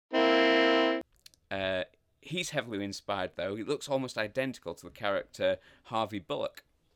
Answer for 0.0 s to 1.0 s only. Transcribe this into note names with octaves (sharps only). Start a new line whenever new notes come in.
A#3 C4 E4